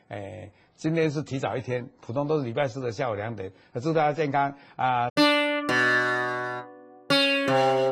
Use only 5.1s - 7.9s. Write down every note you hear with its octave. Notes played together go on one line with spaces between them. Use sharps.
D4
B2
C#4
C3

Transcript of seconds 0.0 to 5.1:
哎，今天是提早一天，普通都是礼拜四的下午两点。祝大家健康啊！